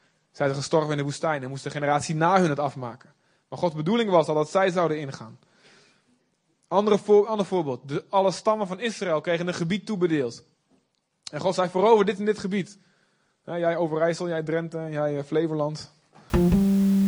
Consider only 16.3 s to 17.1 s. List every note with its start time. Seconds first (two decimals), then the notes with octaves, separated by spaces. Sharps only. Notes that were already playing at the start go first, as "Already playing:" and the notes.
16.34 F3
16.52 G3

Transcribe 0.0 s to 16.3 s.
Zij zijn gestorven in de woestijn en moest de generatie na hun het afmaken. Maar Gods bedoeling was al dat zij zouden ingaan. Andere voor, ander voorbeeld. De, alle stammen van Israël kregen een gebied toebedeeld. En God zei, verover dit en dit gebied. Jij Overijssel, jij Drenthe, jij eh, Flevoland.